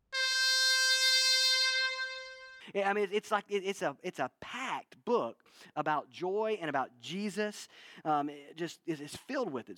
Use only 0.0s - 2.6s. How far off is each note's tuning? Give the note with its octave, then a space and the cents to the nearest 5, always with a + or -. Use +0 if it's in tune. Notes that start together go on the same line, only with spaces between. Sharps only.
C5 -5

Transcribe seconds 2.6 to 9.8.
I mean, it's like it's a, it's a packed book about joy and about Jesus. Um, um, it just is filled with it.